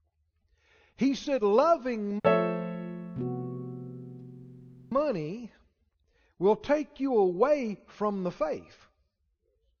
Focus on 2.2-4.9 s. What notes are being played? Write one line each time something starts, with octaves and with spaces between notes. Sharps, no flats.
F3 A3 A4 C5 C#5 E5
C3 B3 F#4